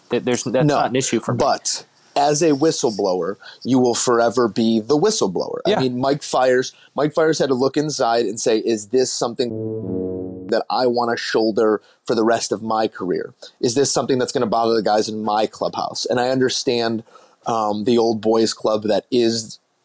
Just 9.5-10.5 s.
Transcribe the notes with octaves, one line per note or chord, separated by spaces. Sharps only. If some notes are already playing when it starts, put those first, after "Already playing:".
Already playing: A2
F#2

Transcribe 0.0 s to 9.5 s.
Like, there's that's No, not an issue for me. But as a whistleblower, you will forever be the whistleblower. Yeah. I mean, Mike Fiers, Mike Fiers had to look inside and say, "Is this something